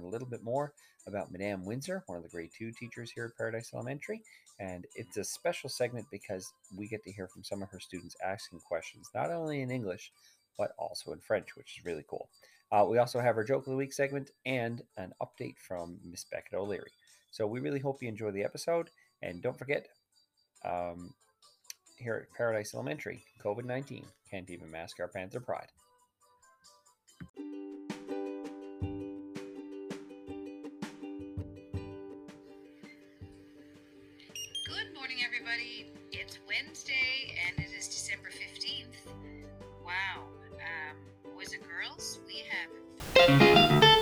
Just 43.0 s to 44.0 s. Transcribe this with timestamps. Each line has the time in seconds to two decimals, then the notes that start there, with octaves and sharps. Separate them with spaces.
43.16 C5 F5
43.28 C#3
43.40 G#3 F4
43.54 D#2 F5
43.70 D2
43.82 A4